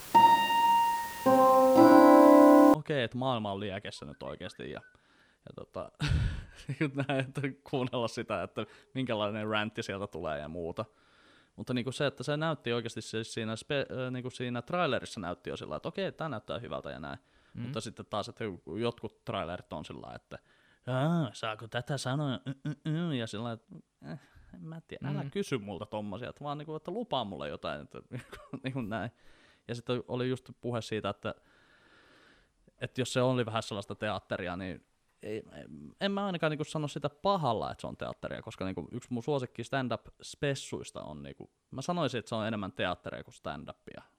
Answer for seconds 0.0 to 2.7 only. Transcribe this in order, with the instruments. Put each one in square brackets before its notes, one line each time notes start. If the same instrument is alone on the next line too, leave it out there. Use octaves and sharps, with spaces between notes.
[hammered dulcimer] A#5
C4
D4 E4 G5